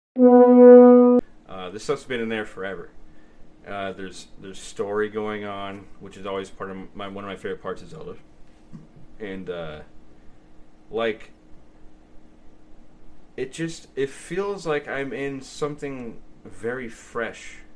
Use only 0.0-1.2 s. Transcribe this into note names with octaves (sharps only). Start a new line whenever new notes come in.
B3